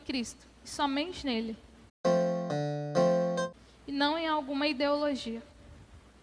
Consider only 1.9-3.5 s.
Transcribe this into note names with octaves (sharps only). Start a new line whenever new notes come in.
F3 A3 C4
D3
F3 A3 C4
C5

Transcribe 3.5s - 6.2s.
e não em alguma ideologia.